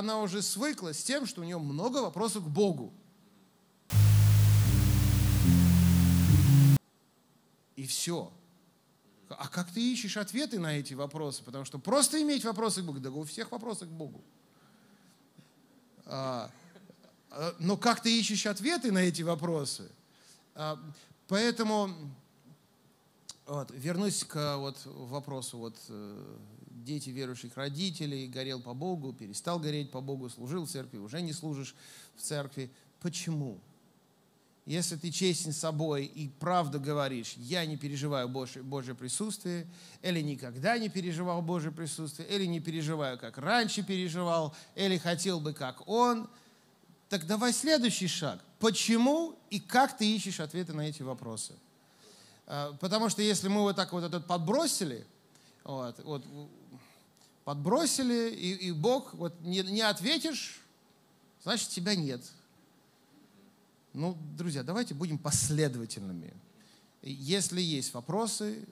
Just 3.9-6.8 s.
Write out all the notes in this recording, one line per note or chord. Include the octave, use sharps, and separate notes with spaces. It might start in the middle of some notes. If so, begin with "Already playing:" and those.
G#1
B1 G2
F2 C3
C#2 F#2 D3 D#3
C#3 E3